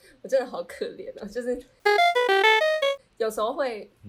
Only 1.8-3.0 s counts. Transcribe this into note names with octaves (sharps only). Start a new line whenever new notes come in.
G#4
F5
B4
G4
A4
D#5
C#5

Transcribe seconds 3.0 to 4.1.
有时候会